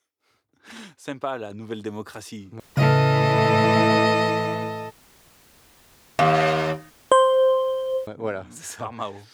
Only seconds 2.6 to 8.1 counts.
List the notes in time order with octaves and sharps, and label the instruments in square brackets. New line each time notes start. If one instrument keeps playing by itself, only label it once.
[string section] A2 E3 [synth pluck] C#3 F6 D#7 [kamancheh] A4 D#5
[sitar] D#2 [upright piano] F5
[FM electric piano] C5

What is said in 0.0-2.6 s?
Sympa la nouvelle démocratie.